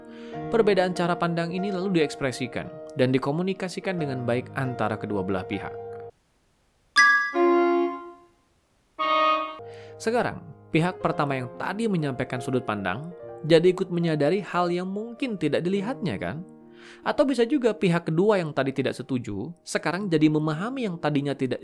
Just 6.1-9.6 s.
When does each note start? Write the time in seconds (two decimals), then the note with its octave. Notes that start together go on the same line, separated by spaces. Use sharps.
6.96 D6 G#6 B6
7.34 C#4 F4
9.00 D2 D#4 C#6 D#6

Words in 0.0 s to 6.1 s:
Perbedaan cara pandang ini lalu diekspresikan dan dikomunikasikan dengan baik antara kedua belah pihak.